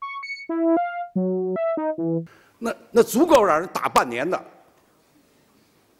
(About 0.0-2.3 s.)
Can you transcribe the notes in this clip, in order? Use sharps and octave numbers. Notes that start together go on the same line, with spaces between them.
C#6
C#7
E4
F5
F#3
E5
D#4
E3